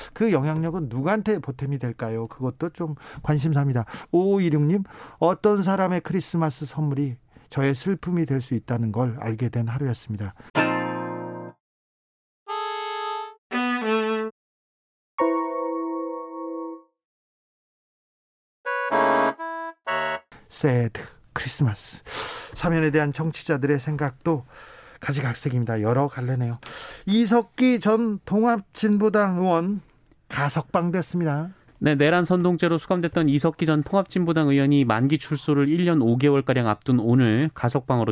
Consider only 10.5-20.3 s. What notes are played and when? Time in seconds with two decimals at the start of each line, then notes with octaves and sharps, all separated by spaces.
10.55 A#2 F3 C4 D#4 A#4 A5
12.49 G#4 A4
13.52 B3
13.84 A3
15.18 E4 B4 C5 A#5 C#6
18.66 B4 C#5
18.91 C#3 A3 A#3 C#4 D#4 E4
19.39 E4
19.87 D#2 C#5 E5 A#5 C#6 F#6